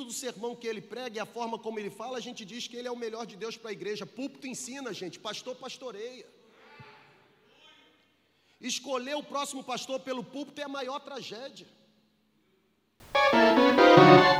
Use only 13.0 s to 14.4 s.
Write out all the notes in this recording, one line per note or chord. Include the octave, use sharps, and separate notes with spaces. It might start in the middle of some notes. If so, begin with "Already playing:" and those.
C#5 D5 G#5
A#3 E4 A4
B3 C#4
D#4 F4 G4 B4 C5
D3 F3 F#3 D#4 F#4 C#5
C#5 F#5 A5 C6